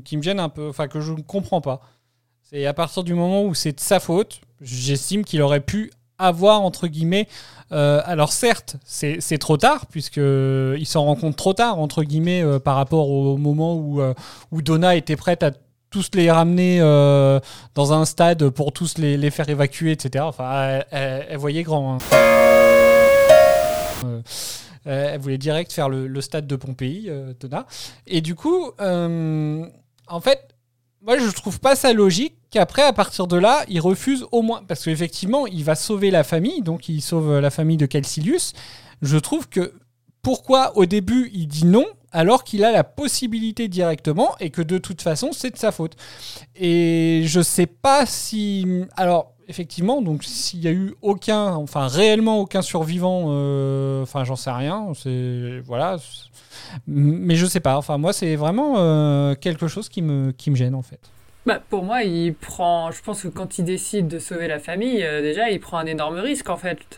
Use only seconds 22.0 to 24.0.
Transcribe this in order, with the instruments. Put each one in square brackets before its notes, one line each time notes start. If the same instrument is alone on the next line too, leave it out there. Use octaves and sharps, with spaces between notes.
[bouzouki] A#3 F4 D#5 [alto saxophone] C#5
[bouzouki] D#5 F5